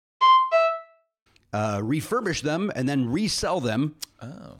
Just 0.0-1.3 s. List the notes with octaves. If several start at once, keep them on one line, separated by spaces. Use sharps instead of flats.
C6
E5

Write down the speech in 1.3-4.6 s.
uh, refurbish them and then resell them uh,